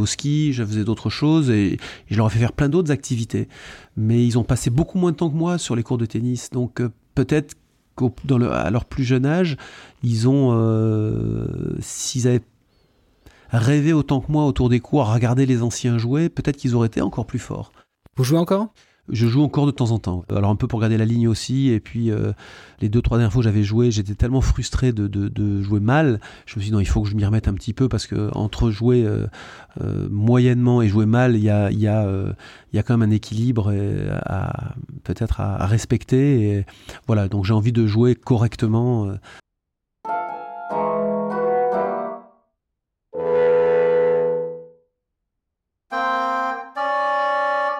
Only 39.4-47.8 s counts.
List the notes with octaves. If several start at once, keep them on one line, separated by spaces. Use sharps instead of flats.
A4 F5
G#5
E3 G#3 A#5 C#6
F#4 B4 F#5
G3 A#3 E4 G4
E2 A4 B4
A#3 C4 G5
C#4 D5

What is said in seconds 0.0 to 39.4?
au ski, je faisais d'autres choses et, je leur ai fait faire plein d'autres activités. Mais ils ont passé beaucoup moins de temps que moi sur les cours de tennis, donc euh, peut-être qu'à leur plus jeune âge, euh, s'ils avaient rêvé autant que moi autour des cours, à regarder les anciens jouer, peut-être qu'ils auraient été encore plus forts. Vous jouez encore? Je joue encore de temps en temps. Alors un peu pour garder la ligne aussi. Et puis euh, les deux trois dernières fois j'avais joué, j'étais tellement frustré de, de, de, jouer mal. Je me suis dit non, il faut que je m'y remette un petit peu parce que entre jouer euh, euh, moyennement et jouer mal, il y a, y, a, y a quand même un équilibre à peut-être à, à, respecter. Et voilà, donc j'ai envie de jouer correctement